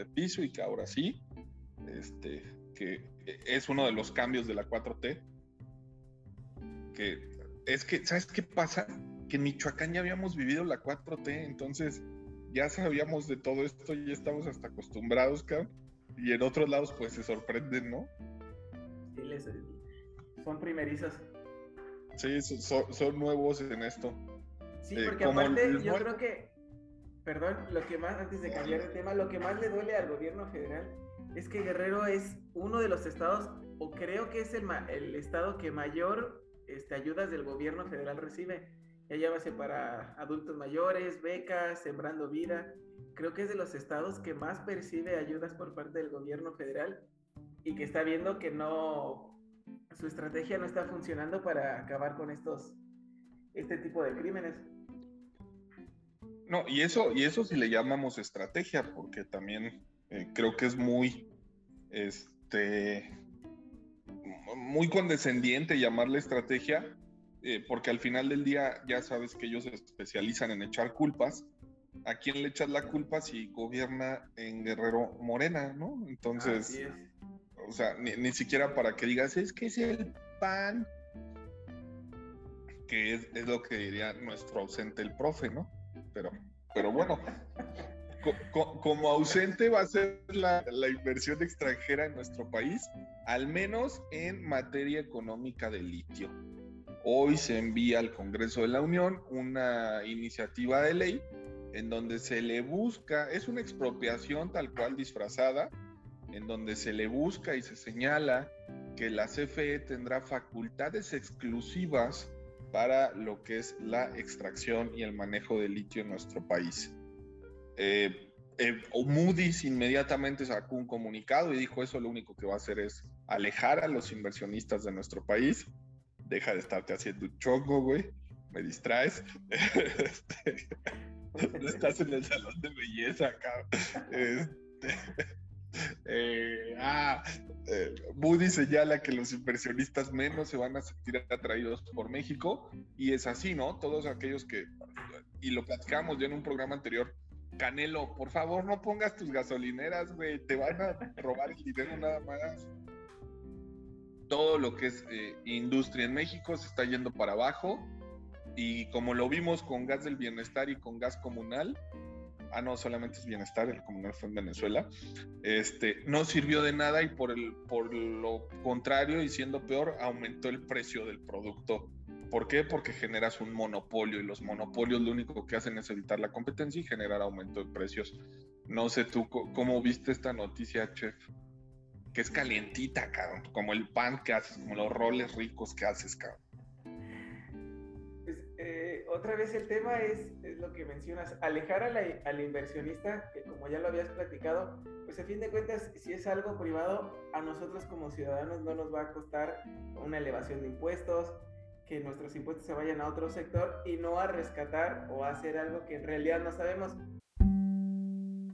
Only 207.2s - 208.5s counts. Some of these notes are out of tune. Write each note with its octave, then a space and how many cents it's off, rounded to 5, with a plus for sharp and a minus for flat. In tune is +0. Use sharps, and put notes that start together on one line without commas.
G3 -20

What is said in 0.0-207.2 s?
piso y que ahora sí. Este, que es uno de los cambios de la 4T. Que es que, ¿sabes qué pasa? Que en Michoacán ya habíamos vivido la 4T, entonces ya sabíamos de todo esto, y estamos hasta acostumbrados, cabrón y en otros lados pues se sorprenden, ¿no? Sí, les, son primerizos. Sí, son, nuevos en esto. Sí, eh, porque aparte yo creo que, perdón, lo que más, antes de cambiar de tema, lo que más le duele al gobierno federal es que Guerrero es uno de los estados, o creo que es el, el estado que mayor este, ayudas del gobierno federal recibe. Llámase para adultos mayores, becas, sembrando vida. Creo que es de los estados que más percibe ayudas por parte del gobierno federal y que está viendo que no, su estrategia no está funcionando para acabar con estos, este tipo de crímenes. No, y eso, y eso sí le llamamos estrategia, porque también eh, creo que es muy, este, muy condescendiente llamarle estrategia, eh, porque al final del día ya sabes que ellos se especializan en echar culpas. ¿A quién le echas la culpa si gobierna en Guerrero Morena, no? Entonces, o sea, ni, siquiera para que digas, es que es el pan, que es, lo que diría nuestro ausente el profe, ¿no? Pero, pero bueno, como ausente va a ser la, inversión extranjera en nuestro país, al menos en materia económica de litio. Hoy se envía al Congreso de la Unión una iniciativa de ley en donde se le busca, es una expropiación tal cual disfrazada, en donde se le busca y se señala que la CFE tendrá facultades exclusivas para lo que es la extracción y el manejo de litio en nuestro país. Eh, eh, Moody's inmediatamente sacó un comunicado y dijo eso lo único que va a hacer es alejar a los inversionistas de nuestro país. Deja de estarte haciendo un chongo, güey. Me distraes. Este, estás en el salón de belleza, acá. Este, eh, ah, eh, Moody señala que los inversionistas menos se van a sentir atraídos por México y es así, ¿no? Todos aquellos que, y lo platicamos ya en un programa anterior, Canelo, por favor no pongas tus gasolineras, güey, te van a robar el dinero nada más. Todo lo que es eh, industria en México se está yendo para abajo y como lo vimos con gas del bienestar y con gas comunal, ah no, solamente es bienestar, el comunal fue en Venezuela, este, no sirvió de nada y por, el, por lo contrario y siendo peor, aumentó el precio del producto ¿Por qué? Porque generas un monopolio y los monopolios lo único que hacen es evitar la competencia y generar aumento de precios. No sé tú cómo viste esta noticia, chef. Que es calientita, cabrón. Como el pan que haces, como los roles ricos que haces, cabrón. Pues, eh, otra vez el tema es, lo que mencionas, alejar al inversionista, que como ya lo habías platicado, pues a fin de cuentas, si es algo privado, a nosotros como ciudadanos no nos va a costar una elevación de impuestos, que nuestros impuestos se vayan a otro sector y no a rescatar o a hacer algo que en realidad no sabemos.